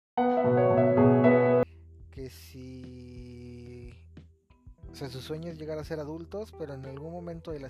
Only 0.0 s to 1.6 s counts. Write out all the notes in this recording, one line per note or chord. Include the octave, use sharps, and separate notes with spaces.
B3 F#5
E5
B2
C#5
B2
E5
B2 G#4
B3 E5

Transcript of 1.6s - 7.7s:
que si o sea, su sueño es llegar a ser adultos, pero en algún momento de la